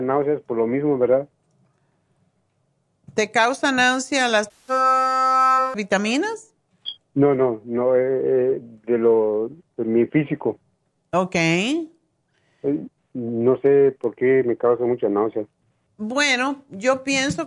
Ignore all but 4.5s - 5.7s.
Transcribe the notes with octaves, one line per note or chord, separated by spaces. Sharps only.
C4 C5